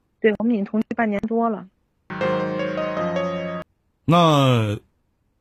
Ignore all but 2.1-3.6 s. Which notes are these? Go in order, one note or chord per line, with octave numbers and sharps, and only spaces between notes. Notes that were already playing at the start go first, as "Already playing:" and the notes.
Already playing: G#2 D#3 F#3
G#2 D#3 F#3 C5
C5
C#5
D#5
F#2 F3 D#5
C#5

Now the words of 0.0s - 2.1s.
对，我们已经同居半年多了。